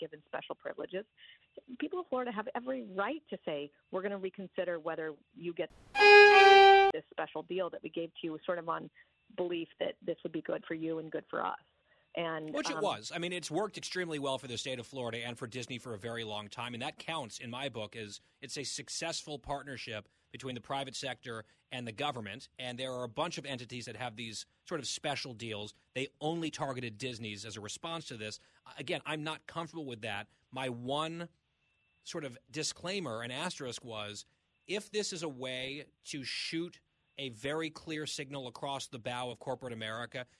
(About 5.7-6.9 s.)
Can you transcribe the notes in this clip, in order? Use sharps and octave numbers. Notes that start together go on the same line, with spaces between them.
G#4
G4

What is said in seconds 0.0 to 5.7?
given special privileges, people of Florida have every right to say, we're going to reconsider whether you get